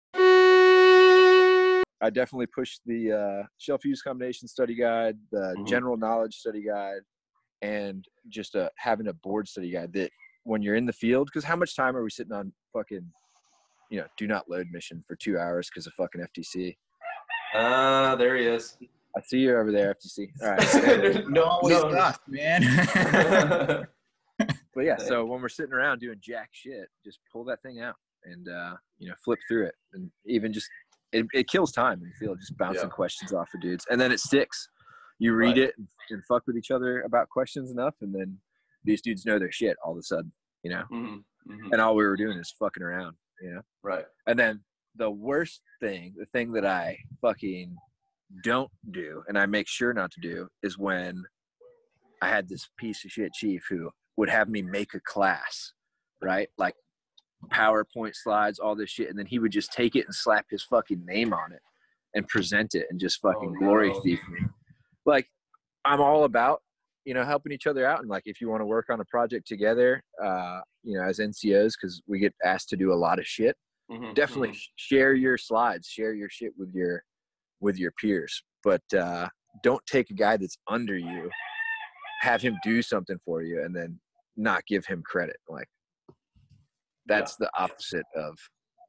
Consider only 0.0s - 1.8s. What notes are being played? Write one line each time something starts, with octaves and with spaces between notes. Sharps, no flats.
F#4